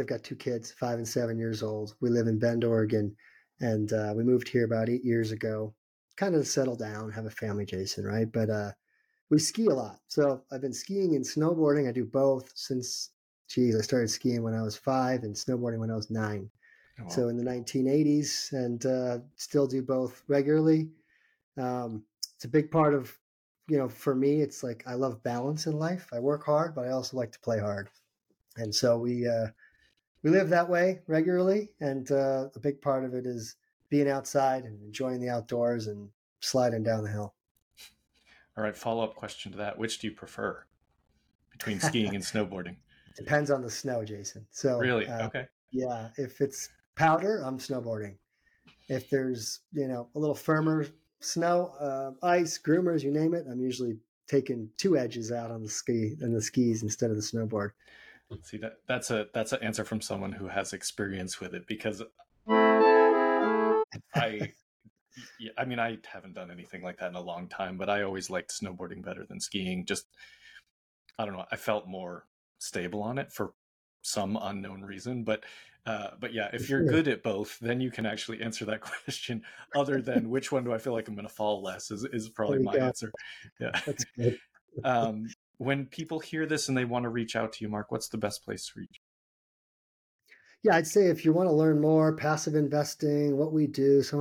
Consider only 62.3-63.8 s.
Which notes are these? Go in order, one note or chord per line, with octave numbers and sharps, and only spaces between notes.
A3 C4 E4 B5
C4 E4 A4 A5
G#5
C4 E4 G#4
A3 E4 G#4 F5
A4